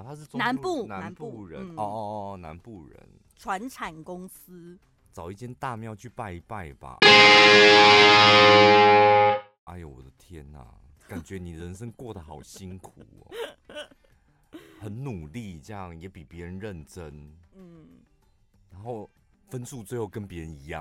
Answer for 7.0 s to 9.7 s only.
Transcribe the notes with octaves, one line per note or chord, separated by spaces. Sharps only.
G#4 C5